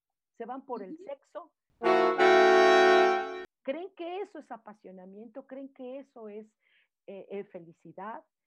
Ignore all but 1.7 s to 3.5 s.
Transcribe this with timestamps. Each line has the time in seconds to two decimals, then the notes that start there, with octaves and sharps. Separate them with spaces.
1.83 F3 A#3 E4 F#4
2.18 A3 C#4 E4 F#4 F5 G5